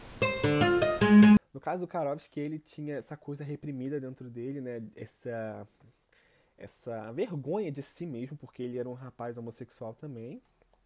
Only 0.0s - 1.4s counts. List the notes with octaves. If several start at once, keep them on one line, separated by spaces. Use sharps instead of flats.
C5
D3
F4
D#5
G#3
G#3